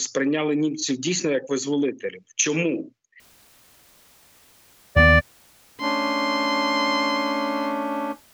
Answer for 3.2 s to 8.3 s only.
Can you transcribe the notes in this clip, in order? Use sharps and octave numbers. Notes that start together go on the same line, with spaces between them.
D#2 A#3 B3 D5
A3 C#4 D4 C6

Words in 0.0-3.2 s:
сприйняли німців дійсно як визволителів. Чому?